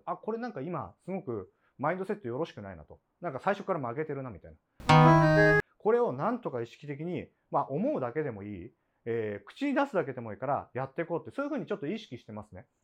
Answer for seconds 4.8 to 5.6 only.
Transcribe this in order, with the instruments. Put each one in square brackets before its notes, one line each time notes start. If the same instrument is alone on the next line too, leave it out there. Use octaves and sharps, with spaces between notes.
[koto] D#3 [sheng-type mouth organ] B3
[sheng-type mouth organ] E4
D#4
G#4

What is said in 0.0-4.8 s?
あ、これなんか今、すごくマインドセットよろしくないなと。なんか最初から負けてるな、みたいな。